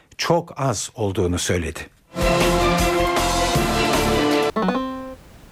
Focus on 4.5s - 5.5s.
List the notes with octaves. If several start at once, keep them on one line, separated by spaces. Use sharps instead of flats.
A3
F#3
B3
C4